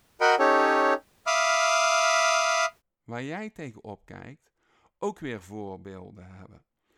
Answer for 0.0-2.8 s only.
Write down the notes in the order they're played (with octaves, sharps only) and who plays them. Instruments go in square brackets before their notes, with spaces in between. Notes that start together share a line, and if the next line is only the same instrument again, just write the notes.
[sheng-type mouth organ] F#4 A#4 D#5 F#5 G5 B5
C#4 D#4 G4 A4 C#5
E5 F5 B5 D6 D#6 F6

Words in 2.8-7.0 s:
waar jij tegenop kijkt ook weer voorbeelden hebben.